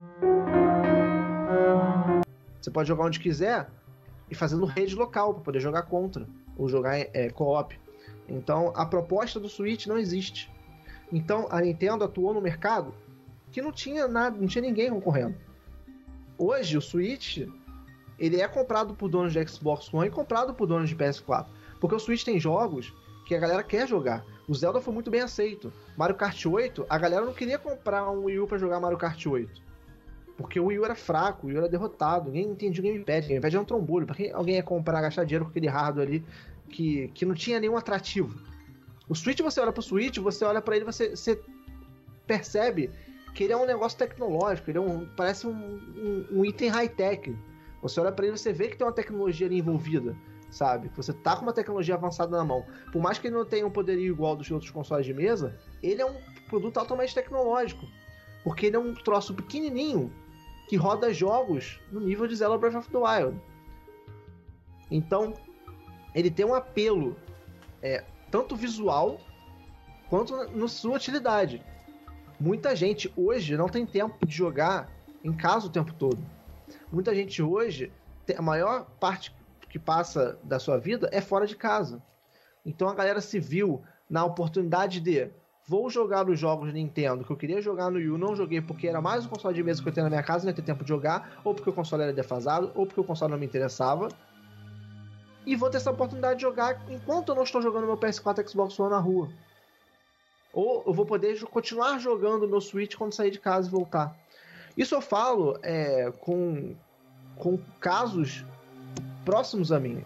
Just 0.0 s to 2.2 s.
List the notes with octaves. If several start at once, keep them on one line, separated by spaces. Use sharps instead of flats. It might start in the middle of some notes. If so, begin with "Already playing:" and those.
Already playing: F3
F#4
D#4
F4
D#4
F#3
F3
F4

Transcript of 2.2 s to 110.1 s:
Você pode jogar onde quiser e fazendo rede local para poder jogar contra ou jogar é, co-op. Então a proposta do Switch não existe. Então a Nintendo atuou no mercado que não tinha nada, não tinha ninguém concorrendo. Hoje o Switch ele é comprado por donos de Xbox One e comprado por donos de PS4, porque o Switch tem jogos que a galera quer jogar. O Zelda foi muito bem aceito. Mario Kart 8, a galera não queria comprar um Wii U para jogar Mario Kart 8. Porque o Wii U era fraco, o Wii U era derrotado, ninguém entendia o Gamepad. O Gamepad era um trombolho. Pra quem alguém ia comprar, gastar dinheiro com aquele hardware ali que, que não tinha nenhum atrativo. O Switch, você olha pro Switch, você olha para ele, você, você percebe que ele é um negócio tecnológico, ele é um, parece um, um, um item high-tech. Você olha para ele, você vê que tem uma tecnologia ali envolvida, sabe? Você tá com uma tecnologia avançada na mão. Por mais que ele não tenha um poderio igual dos outros consoles de mesa, ele é um produto altamente tecnológico. Porque ele é um troço pequenininho que roda jogos no nível de Zelda Breath of the Wild. Então, ele tem um apelo é, tanto visual quanto na sua utilidade. Muita gente hoje não tem tempo de jogar em casa o tempo todo. Muita gente hoje, a maior parte que passa da sua vida é fora de casa. Então a galera se viu na oportunidade de vou jogar os jogos Nintendo que eu queria jogar no Wii não joguei porque era mais um console de mesa que eu tenho na minha casa, não ia ter tempo de jogar, ou porque o console era defasado, ou porque o console não me interessava. E vou ter essa oportunidade de jogar enquanto eu não estou jogando meu PS4 Xbox One na rua. Ou eu vou poder continuar jogando meu Switch quando sair de casa e voltar. Isso eu falo é, com, com casos próximos a mim.